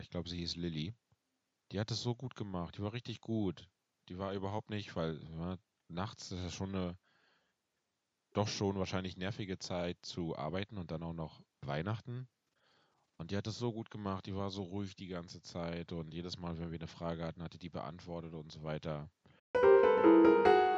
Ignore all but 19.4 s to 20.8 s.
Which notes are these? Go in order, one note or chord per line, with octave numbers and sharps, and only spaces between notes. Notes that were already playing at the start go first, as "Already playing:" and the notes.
B4
G4 A#4 C5
A4 B4
A4
E4 G#4 A#4
G#4 A#4
F#4 G#4